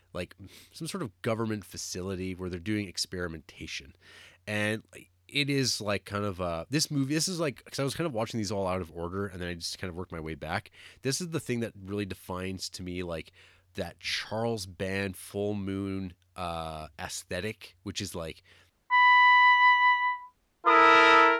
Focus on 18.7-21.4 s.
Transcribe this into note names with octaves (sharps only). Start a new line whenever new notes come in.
B5
E4 A4 A#4 D#6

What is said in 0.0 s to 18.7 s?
like some sort of government facility where they're doing experimentation, and it is like kind of uh this movie. This is like because I was kind of watching these all out of order, and then I just kind of worked my way back. This is the thing that really defines to me like that Charles Band Full Moon uh aesthetic, which is like